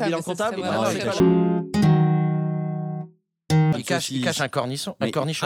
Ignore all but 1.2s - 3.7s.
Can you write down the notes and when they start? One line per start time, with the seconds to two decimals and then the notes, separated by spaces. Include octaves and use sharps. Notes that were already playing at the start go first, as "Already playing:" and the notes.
Already playing: F3 G#3 C#4 F#4
1.74 G#3
1.82 D#3 F#3
3.50 D#3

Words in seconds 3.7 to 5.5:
Il cache, il cache un cornichon. Un cornichon.